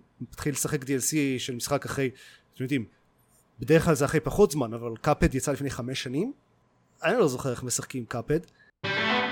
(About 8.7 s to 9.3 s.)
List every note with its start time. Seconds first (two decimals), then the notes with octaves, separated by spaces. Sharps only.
8.84 G3
8.97 A3
9.09 B3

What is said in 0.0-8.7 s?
מתחיל לשחק DLC של משחק אחרי אתם יודעים בדרך כלל זה אחרי פחות זמן אבל קאפד יצא לפני חמש שנים אני לא זוכר איך משחקים קאפד